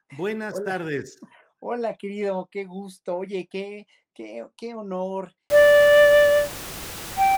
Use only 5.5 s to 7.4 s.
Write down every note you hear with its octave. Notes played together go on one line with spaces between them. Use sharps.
D5
G5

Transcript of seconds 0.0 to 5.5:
buenas tardes. Hola, querido, qué gusto. Oye, qué, qué, qué honor